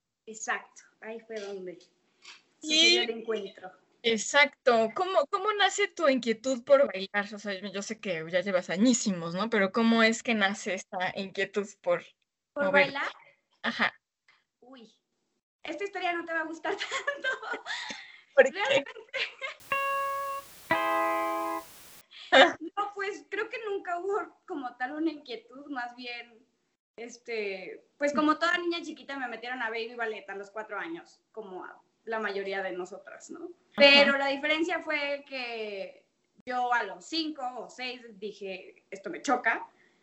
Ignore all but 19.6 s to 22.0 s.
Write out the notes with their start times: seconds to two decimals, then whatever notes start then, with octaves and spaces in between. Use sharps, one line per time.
19.72 C#5
20.71 E4 G#4 C5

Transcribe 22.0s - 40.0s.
No, pues creo que nunca hubo como tal una inquietud, más bien, este, pues como toda niña chiquita me metieron a baby ballet a los cuatro años, como la mayoría de nosotras, ¿no? Pero la diferencia fue que yo a los cinco o seis dije, esto me choca,